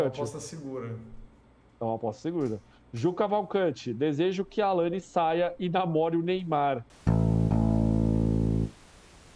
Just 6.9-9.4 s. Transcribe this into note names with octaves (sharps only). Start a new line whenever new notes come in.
A1
A1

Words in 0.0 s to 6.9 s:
É uma aposta segura. É uma aposta segura. Ju Cavalcante, desejo que a Alane saia e namore o Neymar.